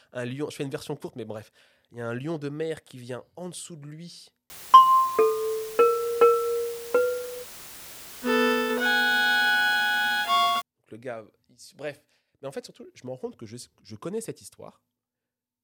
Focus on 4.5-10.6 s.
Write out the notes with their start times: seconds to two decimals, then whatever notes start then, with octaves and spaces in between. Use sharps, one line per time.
4.74 C6
5.19 A4
5.79 A#4
6.21 A#4
6.94 B4
8.22 B3 A4
8.80 F#5 G#5
10.25 F5 C#6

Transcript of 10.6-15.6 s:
Donc le gars. il- bref. Mais en fait, surtout, je me rends compte que je, je connais cette histoire